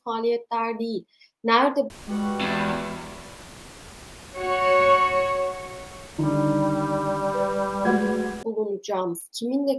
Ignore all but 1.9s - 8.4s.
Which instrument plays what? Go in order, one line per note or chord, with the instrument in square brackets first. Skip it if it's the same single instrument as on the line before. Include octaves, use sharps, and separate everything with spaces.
[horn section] G3 B3 F#4 [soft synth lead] G#3
[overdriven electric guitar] E2
[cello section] F#4 C#5
[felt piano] D3 D#3 D#4 [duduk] G3
[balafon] B4
[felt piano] G#3 B4 G#6 [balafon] A3 F#4 F#5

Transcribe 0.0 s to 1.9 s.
faaliyetler değil. Nerede